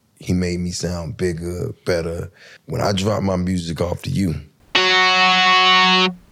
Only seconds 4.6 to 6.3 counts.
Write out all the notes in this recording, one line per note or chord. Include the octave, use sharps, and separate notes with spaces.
F#3 F#4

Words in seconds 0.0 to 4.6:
He made me sound bigger, better. When I drop my music off to you,